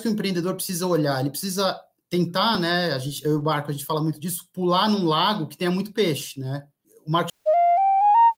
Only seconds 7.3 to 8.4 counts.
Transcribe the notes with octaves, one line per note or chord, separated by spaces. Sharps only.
D#5
F5
G5
G#5
A#5